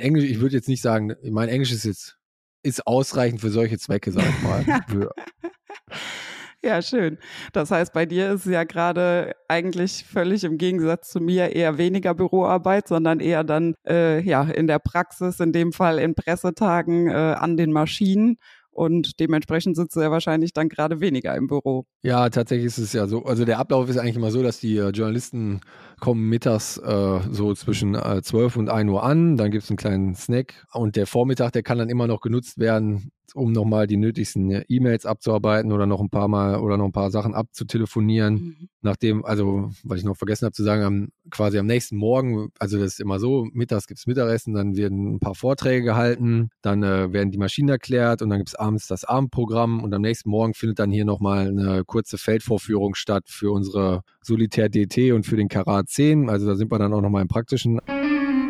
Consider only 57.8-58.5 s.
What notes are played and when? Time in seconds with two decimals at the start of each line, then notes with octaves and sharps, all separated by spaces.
57.89 C#4
58.03 D4
58.16 C#4
58.31 C4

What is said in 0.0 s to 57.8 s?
Englisch, ich würde jetzt nicht sagen, mein Englisch ist jetzt ist ausreichend für solche Zwecke, sag ich mal. Ja, schön. Das heißt, bei dir ist ja gerade eigentlich völlig im Gegensatz zu mir eher weniger Büroarbeit, sondern eher dann äh, ja in der Praxis, in dem Fall in Pressetagen äh, an den Maschinen und dementsprechend sitzt er wahrscheinlich dann gerade weniger im Büro. Ja, tatsächlich ist es ja so. Also der Ablauf ist eigentlich immer so, dass die äh, Journalisten kommen mittags äh, so zwischen äh, 12 und 1 Uhr an, dann gibt's einen kleinen Snack und der Vormittag, der kann dann immer noch genutzt werden, um nochmal die nötigsten E-Mails abzuarbeiten oder noch ein paar Mal oder noch ein paar Sachen abzutelefonieren. Mhm. Nachdem, also, was ich noch vergessen habe zu sagen, am, quasi am nächsten Morgen, also das ist immer so, mittags gibt's Mittagessen, dann werden ein paar Vorträge gehalten, dann äh, werden die Maschinen erklärt und dann gibt's abends das Abendprogramm und am nächsten Morgen findet dann hier nochmal eine kurze Feldvorführung statt für unsere Solitär DT und für den Karat 10. Also da sind wir dann auch nochmal im praktischen